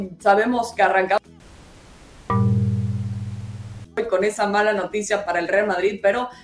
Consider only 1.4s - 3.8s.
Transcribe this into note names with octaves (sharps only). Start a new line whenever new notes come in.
G2 A#2 G3